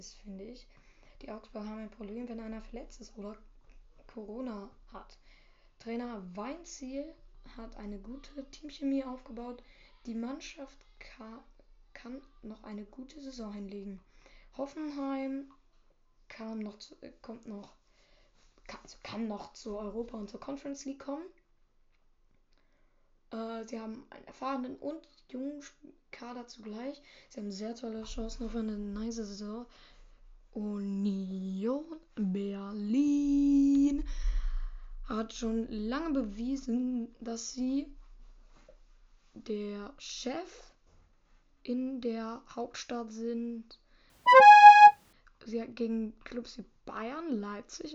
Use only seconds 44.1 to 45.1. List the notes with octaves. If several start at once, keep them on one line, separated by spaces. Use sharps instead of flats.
B5
C5
G#5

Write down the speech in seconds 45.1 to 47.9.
Sie gegen Clubs wie Bayern, Leipzig